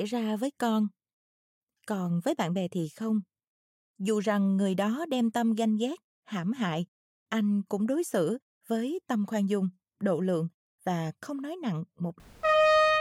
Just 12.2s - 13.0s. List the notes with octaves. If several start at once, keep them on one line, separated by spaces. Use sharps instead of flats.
D#5